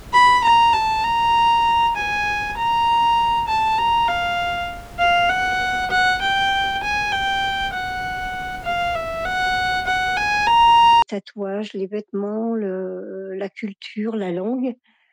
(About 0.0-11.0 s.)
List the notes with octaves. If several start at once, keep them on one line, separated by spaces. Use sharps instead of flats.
B5
A#5
A5
A#5
G#5
A#5
A5
A#5
F5
F5
F#5
F#5
G5
G#5
G5
F#5
F5
E5
F#5
F#5
G#5
A#5